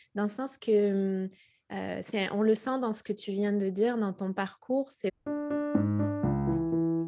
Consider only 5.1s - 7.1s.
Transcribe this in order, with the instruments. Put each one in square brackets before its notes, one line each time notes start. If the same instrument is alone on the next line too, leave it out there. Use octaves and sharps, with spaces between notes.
[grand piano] D4
D4
G#2
D4
C#2
E3
E3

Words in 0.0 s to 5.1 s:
dans le sens que mmh, euh, on le sent dans ce que tu viens de dire, dans ton parcours, c'est